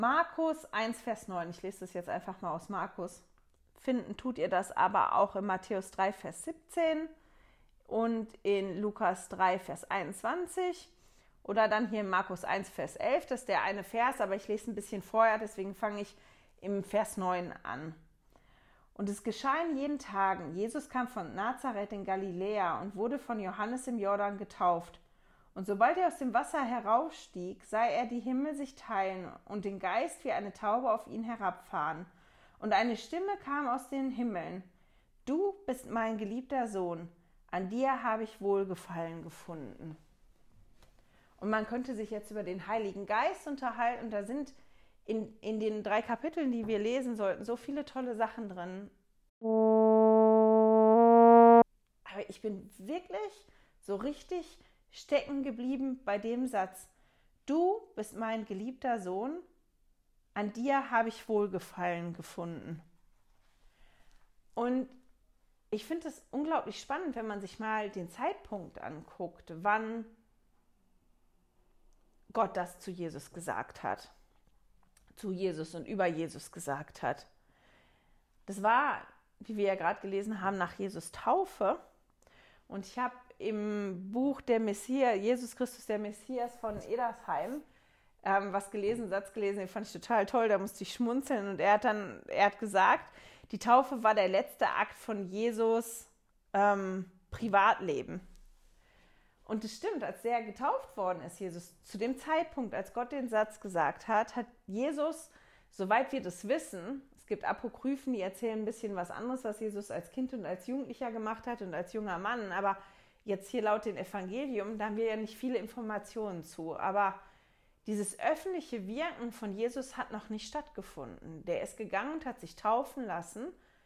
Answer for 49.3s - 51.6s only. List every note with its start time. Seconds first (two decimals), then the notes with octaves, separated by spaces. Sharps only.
49.44 A3
50.95 A#3